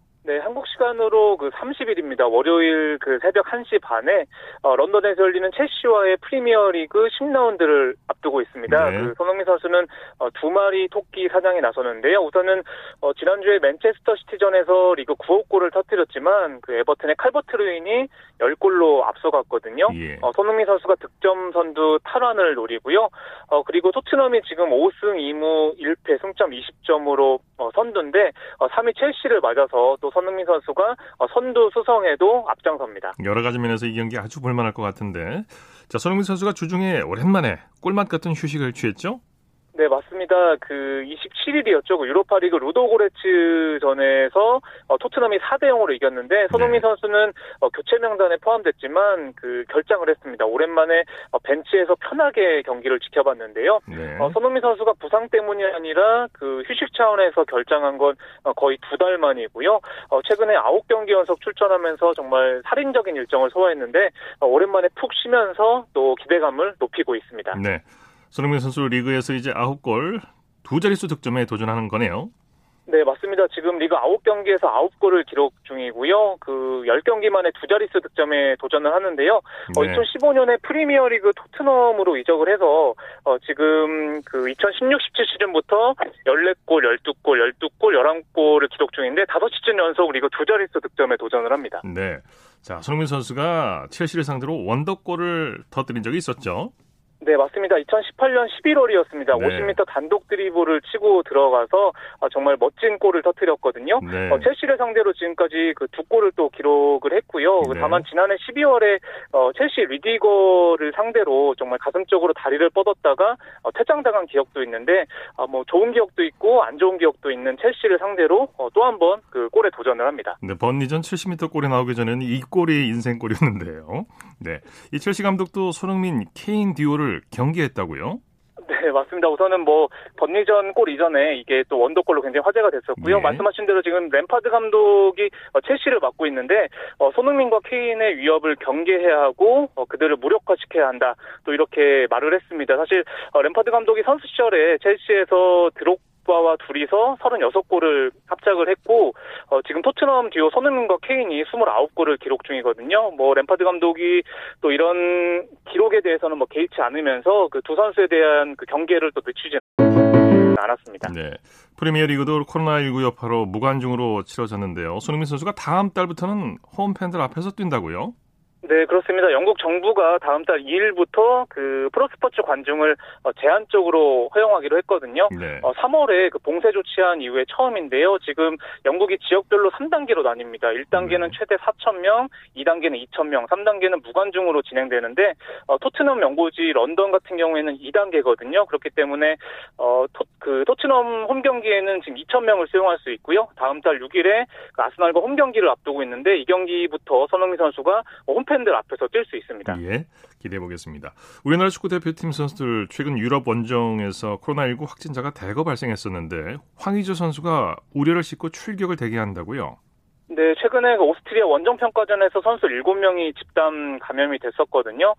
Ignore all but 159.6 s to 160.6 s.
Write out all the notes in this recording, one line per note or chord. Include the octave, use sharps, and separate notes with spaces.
A2 C#4
A2 C#4
A2 C#4
G3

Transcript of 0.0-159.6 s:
네, 한국 시간으로 그 30일입니다. 월요일 그 새벽 1시 반에 어, 런던에서 열리는 첼시와의 프리미어리그 10라운드를 앞두고 있습니다. 네. 그 손흥민 선수는 어, 두 마리 토끼 사냥에 나서는데요. 우선은 어, 지난주에 맨체스터 시티전에서 리그 9호 골을 터뜨렸지만 그 에버튼의 칼버트 루인이 10골로 앞서갔거든요. 예. 어, 손흥민 선수가 득점 선두 탈환을 노리고요. 어, 그리고 토트넘이 지금 5승 2무 1패 승점 20점으로 어, 선두인데 어, 3위 첼시를 맞아서 또 손흥민 선수가 어, 선두 수성에도 앞장섭니다. 여러 가지 면에서 이 경기 아주 볼만할 것 같은데. 자, 손흥민 선수가 주중에 오랜만에 꿀맛 같은 휴식을 취했죠? 네, 맞습니다. 그 27일이었죠. 그 유로파리그 루도고레츠 전에서 어, 토트넘이 4대 0으로 이겼는데 손흥민 네. 선수는 어, 교체 명단에 포함됐지만 그 결장을 했습니다. 오랜만에 어, 벤치에서 편하게 경기를 지켜봤는데요. 네. 어, 손흥민 선수가 부상 때문이 아니라 그 휴식 차원에서 결장한 건 어, 거의 두 달 만이고요. 어, 최근에 아홉 경기 연속 출전하면서 정말 살인적인 일정을 소화했는데 어, 오랜만에 푹 쉬면서 또 기대감을 높이고 있습니다. 네. 손흥민 선수 리그에서 이제 9골, 두 자릿수 득점에 도전하는 거네요. 네, 맞습니다. 지금 리그 9경기에서 9골을 기록 중이고요. 그 10경기 만에 두 자릿수 득점에 도전을 하는데요. 어, 네. 2015년에 프리미어리그 토트넘으로 이적을 해서 어, 지금 그 2016-17 시즌부터 14골, 12골, 12골, 11골을 기록 중인데 5시즌 연속 리그 두 자릿수 득점에 도전을 합니다. 네. 자, 손흥민 선수가 첼시를 상대로 원더골을 터뜨린 적이 있었죠. 네, 맞습니다. 2018년 11월이었습니다. 네. 50m 단독 드리블을 치고 들어가서 어, 정말 멋진 골을 터뜨렸거든요. 네. 어, 첼시를 상대로 지금까지 그 두 골을 또 기록을 했고요. 네. 다만 지난해 12월에 어, 첼시 리디거를 상대로 정말 가슴쪽으로 다리를 뻗었다가 어, 퇴장당한 기억도 있는데 어, 뭐 좋은 기억도 있고 안 좋은 기억도 있는 첼시를 상대로 어, 또한 번 그 골에 도전을 합니다. 네, 번리전 70m 골이 나오기 전에는 이 골이 인생 골이었는데요. 네. 이 첼시 감독도 손흥민, 케인 듀오를 경계했다고요? 네, 맞습니다. 우선은 뭐 번리전 골 이전에 이게 또 원더골로 굉장히 화제가 됐었고요. 예. 말씀하신 대로 지금 램파드 감독이 어, 첼시를 맡고 있는데 어, 손흥민과 케인의 위협을 경계해야 하고 어, 그들을 무력화시켜야 한다. 또 이렇게 말을 했습니다. 사실 어, 램파드 감독이 선수 시절에 첼시에서 바 와 둘이서 36골을 합작을 했고 어, 지금 토트넘 듀오 손흥민과 케인이 29골을 기록 중이거든요. 뭐 램파드 감독이 또 이런 기록에 대해서는 뭐 개의치 않으면서 그 두 선수에 대한 그 경계를 또 늦추진